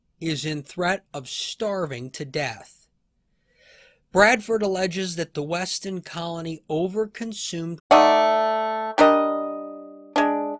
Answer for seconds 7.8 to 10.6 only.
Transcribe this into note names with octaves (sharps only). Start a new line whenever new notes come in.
A3 D#4 D5 F#5
G3 D4 A#4 D#5
G#3 D4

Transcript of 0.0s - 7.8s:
is in threat of starving to death. Bradford alleges that the Weston colony overconsumed